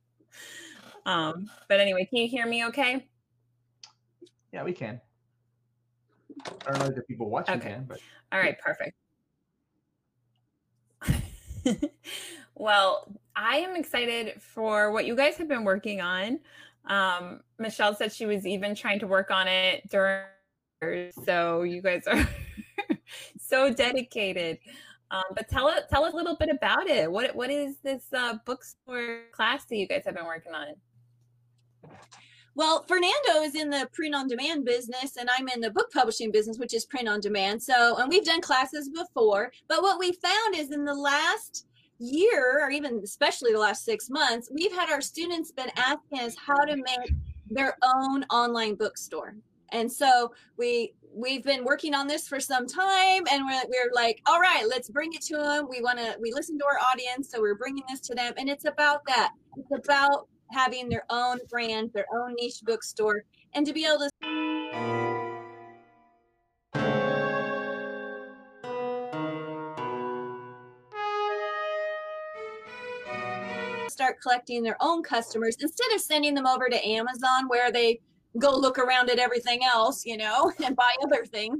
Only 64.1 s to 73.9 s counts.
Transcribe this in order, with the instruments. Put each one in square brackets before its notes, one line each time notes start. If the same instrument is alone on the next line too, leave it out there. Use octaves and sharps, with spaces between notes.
[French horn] D#4 [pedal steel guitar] A4 B4
[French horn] A#2 [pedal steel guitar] B3 G4 [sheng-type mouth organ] F4 B5
[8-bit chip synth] D3 A3 [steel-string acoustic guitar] G#3 C4 [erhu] C#5 [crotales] G6
[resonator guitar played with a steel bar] B3
D#3
B2
[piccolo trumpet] G#4
D#5
[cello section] A4
B4
B2 G3 F#4 D#5
A#4 B4